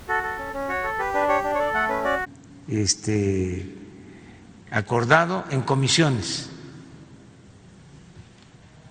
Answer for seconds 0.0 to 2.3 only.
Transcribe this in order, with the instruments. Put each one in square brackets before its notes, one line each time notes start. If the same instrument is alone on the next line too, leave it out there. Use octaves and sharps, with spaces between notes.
[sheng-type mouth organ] F#4 A4
A4
C#4
C#4
F#4 C#5
A4
G4 B4
D4 B4
G4 C#5
D4
C#5
A4 D5
A3 F#5
C#4 B4
F#4 D5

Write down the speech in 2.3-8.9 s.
este, acordado en comisiones.